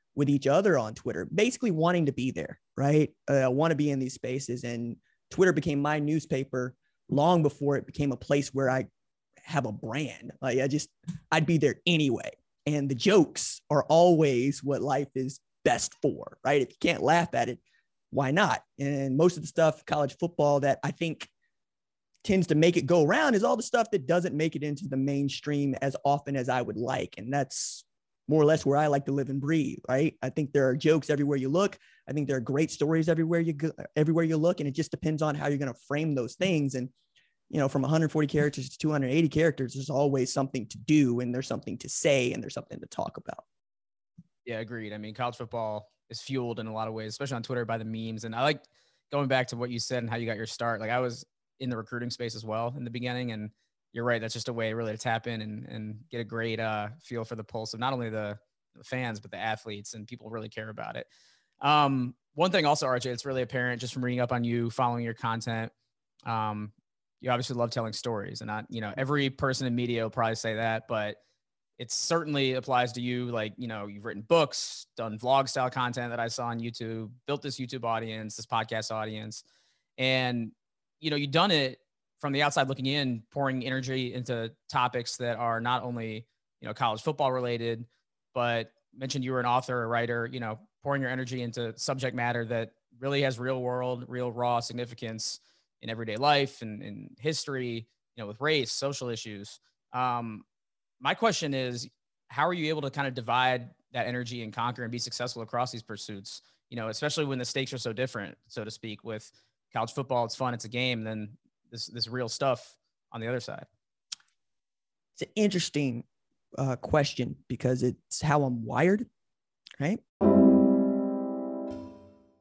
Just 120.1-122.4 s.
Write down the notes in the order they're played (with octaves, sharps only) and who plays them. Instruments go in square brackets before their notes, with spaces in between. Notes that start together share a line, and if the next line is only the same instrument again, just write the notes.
[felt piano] G3 G#3 C4 E4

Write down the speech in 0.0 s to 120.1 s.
with each other on Twitter, basically wanting to be there, right? Uh, I want to be in these spaces and Twitter became my newspaper long before it became a place where I have a brand. Like I just I'd be there anyway. And the jokes are always what life is best for, right? If you can't laugh at it, why not? And most of the stuff college football that I think tends to make it go around is all the stuff that doesn't make it into the mainstream as often as I would like. And that's more or less where I like to live and breathe, right? I think there are jokes everywhere you look. I think there are great stories everywhere you go, everywhere you look, and it just depends on how you're going to frame those things. And you know, from 140 characters to 280 characters, there's always something to do, and there's something to say, and there's something to talk about. Yeah, agreed. I mean, college football is fueled in a lot of ways, especially on Twitter by the memes. And I like going back to what you said and how you got your start. Like I was in the recruiting space as well in the beginning, and you're right. That's just a way really to tap in and, and get a great uh, feel for the pulse of not only the, fans but the athletes, and people really care about it. Um, one thing also, RJ, it's really apparent just from reading up on you, following your content. Um, you obviously love telling stories, and not you know every person in media will probably say that, but it certainly applies to you. Like, you know, you've written books, done vlog style content that I saw on YouTube, built this YouTube audience, this podcast audience. And, you know, you've done it from the outside looking in, pouring energy into topics that are not only, you know, college football related, but mentioned you were an author, a writer, you know, pouring your energy into subject matter that really has real world, real raw significance in everyday life and in history, you know, with race, social issues. Um, my question is how are you able to kind of divide that energy and conquer and be successful across these pursuits you know especially when the stakes are so different so to speak with college football it's fun it's a game then this this real stuff on the other side It's an interesting uh, question because it's how I'm wired, right?